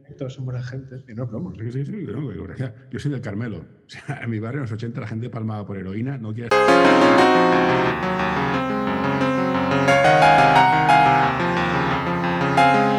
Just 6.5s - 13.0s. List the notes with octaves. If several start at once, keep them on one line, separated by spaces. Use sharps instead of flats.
C2 G#4 C5
F3 C#4 F4
C2 C4 D#4
A#2 C#4 F4
C4 D#4 F#4
F3
C#2
C3
D#2
F#3
D#2
C#3
C4
G#3
F#2
C#3
C4
F#3
F#2
C#3
C#2 C#5 F5
D#3 D#5 F#5
C#2 F5 G#5
C3 F5 G#5
C2 F#5 A#5
D#3
C2 F5 G#5
C3
D#2
F3
D#2
C#3
F2
F3
F2
C#3
C4 F5 G#5
G#3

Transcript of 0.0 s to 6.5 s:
todos son buena gente. Y no es Sí, sí, sí. yo soy del Carmelo. O sea, en mi barrio, en los 80, la gente palmaba por heroína, no quiere